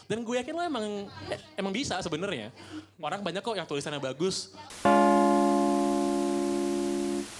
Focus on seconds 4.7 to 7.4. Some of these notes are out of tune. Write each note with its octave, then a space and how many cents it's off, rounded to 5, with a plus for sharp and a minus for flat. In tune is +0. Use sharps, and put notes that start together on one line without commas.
G#3 +0 C#4 +45 F4 +5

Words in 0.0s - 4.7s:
Dan gue yakin lo emang eh, emang bisa sebenarnya. Orang banyak kok yang tulisannya bagus.